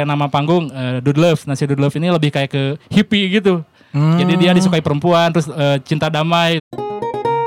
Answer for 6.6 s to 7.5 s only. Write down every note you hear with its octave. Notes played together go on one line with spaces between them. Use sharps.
F4
G#4
G#3
A#4
G#4
C#3 A#4